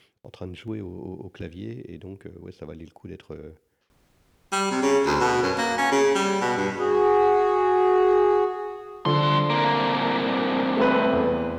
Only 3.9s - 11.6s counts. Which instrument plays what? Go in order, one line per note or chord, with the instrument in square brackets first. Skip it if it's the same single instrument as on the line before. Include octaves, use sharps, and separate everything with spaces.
[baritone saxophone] G3
C3
C#3
D2
B2
F#2
A#3
C#4
C#3
G3
B2
G2
[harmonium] F#4 G#4
[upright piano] D3 F3 [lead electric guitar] G3 C6
[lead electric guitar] C2 A#3
[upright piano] A3 C4 B4
E2